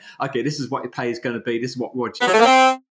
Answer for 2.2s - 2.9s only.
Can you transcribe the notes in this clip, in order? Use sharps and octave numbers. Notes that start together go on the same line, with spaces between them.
B3
F#3
A3
A#3
C4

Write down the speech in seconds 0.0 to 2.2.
okay, this is what your pay is going to be. This is what we want